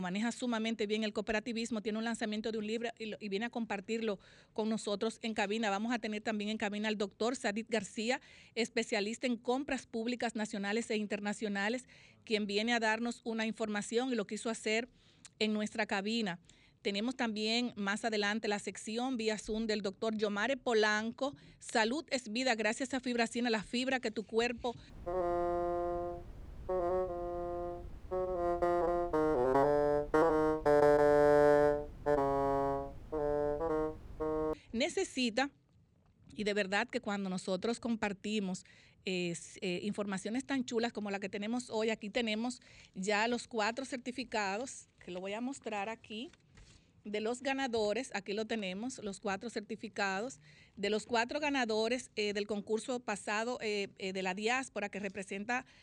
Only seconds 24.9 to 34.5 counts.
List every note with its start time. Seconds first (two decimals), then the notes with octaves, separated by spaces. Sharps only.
25.06 F3
25.13 F#3
25.21 F3
26.69 F#3
26.80 F3
26.90 F#3
27.09 F3
28.11 F#3
28.27 F#3
28.36 F3
28.62 F3
28.82 E3
28.87 F3
29.13 D#3
29.35 B2
29.45 C3
29.54 C#3
29.63 D3
30.14 D#3
30.22 E3
30.30 D#3
30.65 D3
30.82 D3
30.98 D3
32.06 D3
32.17 C#3
33.12 D#3
33.19 D3
33.60 E3
33.69 D#3
34.20 D#3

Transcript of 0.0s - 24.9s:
Maneja sumamente bien el cooperativismo, tiene un lanzamiento de un libro y, viene a compartirlo con nosotros en cabina. Vamos a tener también en cabina al doctor Sadit García, especialista en compras públicas nacionales e internacionales, quien viene a darnos una información y lo quiso hacer en nuestra cabina. Tenemos también más adelante la sección vía Zoom del doctor Yomare Polanco. Salud es vida gracias a Fibracina, la fibra que tu cuerpo